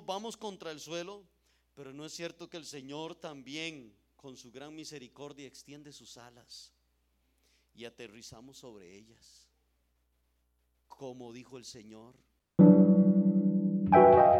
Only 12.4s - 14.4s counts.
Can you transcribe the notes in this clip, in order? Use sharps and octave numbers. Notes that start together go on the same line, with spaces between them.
E3 F#3 G3 D4
F#4 B4 E5 G5 G#5
D#5 F5 G5